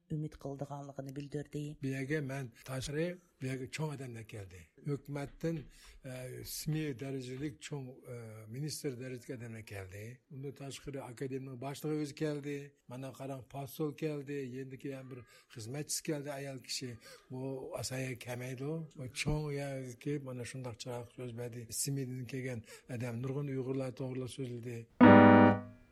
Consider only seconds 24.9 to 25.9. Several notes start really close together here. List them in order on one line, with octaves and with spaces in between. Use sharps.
B3 G#2 G3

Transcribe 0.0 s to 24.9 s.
ümid qıldığanlığını bildirdi. Biləgə mən təşri tashqari bu yerga cho'ng odamlar keldi. Hukumatdan ismiy darajalik cho'ng ministr darajadagi odamlar keldi. Undan tashqari akademiyaning boshlig'i o'zi keldi. Mana qarang posol keldi. Endi keyin bir xizmatchisi keldi ayol kishi. Bu asaya kamaydi. Cho'ng yoki mana shundoq chiroq so'z berdi. Ismiydan kelgan odam nurg'un uyg'urlar to'g'rilab so'zladi.